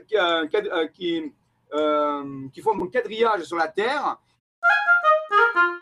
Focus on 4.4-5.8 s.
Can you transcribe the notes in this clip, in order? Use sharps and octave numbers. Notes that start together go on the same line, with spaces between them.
F5
G#5
F5
D#5
G#4
A#4
F4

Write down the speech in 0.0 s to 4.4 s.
euh, euh, qui, font un quadrillage sur la Terre.